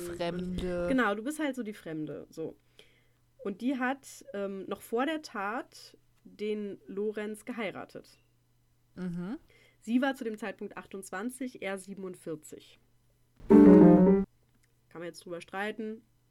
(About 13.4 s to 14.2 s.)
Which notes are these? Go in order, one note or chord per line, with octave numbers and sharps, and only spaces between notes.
G3 A3 D4
F#3 G#3
D#4
F3 G3
F#3
G3